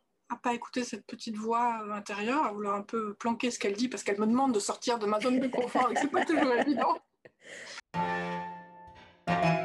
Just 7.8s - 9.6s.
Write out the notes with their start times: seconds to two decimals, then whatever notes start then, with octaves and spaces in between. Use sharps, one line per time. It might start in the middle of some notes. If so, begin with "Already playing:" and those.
7.94 F2 A5
9.27 F2 F5
9.42 E3 E5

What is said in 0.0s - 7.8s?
à pas écouter cette petite voix euh, intérieure, à vouloir un peu planquer ce qu'elle dit parce qu'elle me demande de sortir de ma zone de confort et que c'est pas toujours évident.